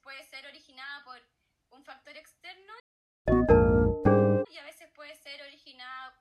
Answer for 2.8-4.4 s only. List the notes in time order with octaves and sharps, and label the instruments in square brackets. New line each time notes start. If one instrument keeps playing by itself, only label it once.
[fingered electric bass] A1 B3 [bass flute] F#4 [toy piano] D#5
[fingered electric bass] A#1 F2 G#2 [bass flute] A#3 [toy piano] D4 A#4 A5
[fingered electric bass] G#2 G3 [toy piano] C#4 D4 G#4 [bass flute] C5